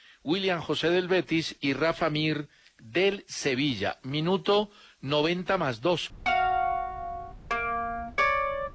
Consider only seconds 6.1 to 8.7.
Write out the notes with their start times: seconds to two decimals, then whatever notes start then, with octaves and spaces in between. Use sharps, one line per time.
6.26 F#4 F5
7.51 A#3
8.18 C#5 D5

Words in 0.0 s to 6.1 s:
William José del Betis y Rafa Mir del Sevilla. Minuto 90 más 2.